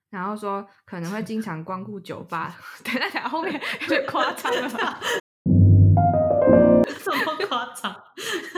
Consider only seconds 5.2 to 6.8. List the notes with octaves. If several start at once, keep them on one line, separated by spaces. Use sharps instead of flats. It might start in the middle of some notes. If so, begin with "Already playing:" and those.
G1 F2 D#3
F5
D#5
D5
C5
A#1 A#2 F3 C4 D#4
D5